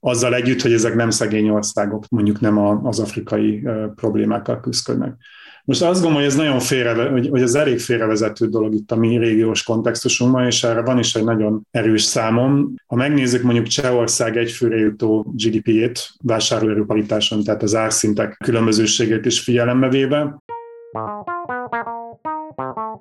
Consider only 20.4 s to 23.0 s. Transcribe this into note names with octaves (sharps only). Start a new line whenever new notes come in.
A#4
A2
G#3
F4
B3
A#3
A#3
D#4
C3
A3